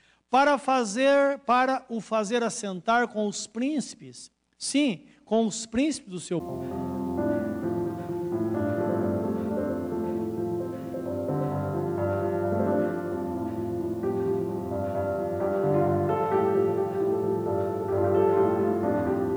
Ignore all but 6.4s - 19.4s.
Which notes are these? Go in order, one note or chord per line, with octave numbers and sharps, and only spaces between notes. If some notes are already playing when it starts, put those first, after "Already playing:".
Already playing: F2 F4
C3
F2
F2
A2 D4
A2
F3
F3
F3
A2
G2 D4
F3 A3
C4
G2
F2 A3
F2
D4
C4
F3
F3 A3
A2
F3
F3 C4
F3
C4
G2
D3 C4
G2
F3
G2
F3
G2
A3
C4
F3 D4
F3
F2
A2
F3
A2
F2 G4
F3
F2
G2
G2
F3
G2 G4
D3
F4
G2
F3 A4
A2 G4
F3 A4
F3 G4
G4
A2
A4
F3
G4
G2 A4
G2
A4
G4
G2
F4
G4
F3 A4
F4
A2 G4
A2 F4
F2 D4
F2 G4